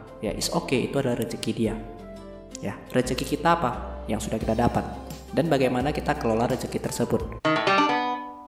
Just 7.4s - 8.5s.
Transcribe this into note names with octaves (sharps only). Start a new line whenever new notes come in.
D#3
A2
G3
D4
B3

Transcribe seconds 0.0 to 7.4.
ya is okay, itu adalah rezeki dia Ya, rezeki kita apa yang sudah kita dapat dan bagaimana kita kelola rezeki tersebut.